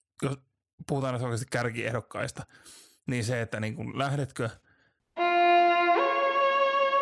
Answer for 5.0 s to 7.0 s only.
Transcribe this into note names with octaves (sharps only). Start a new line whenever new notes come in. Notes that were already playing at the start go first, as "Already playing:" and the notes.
F4
C#5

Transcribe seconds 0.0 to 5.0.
jos puhutaan oikeasti kärkiehdokkaista, niin se, että niin kuin lähdetkö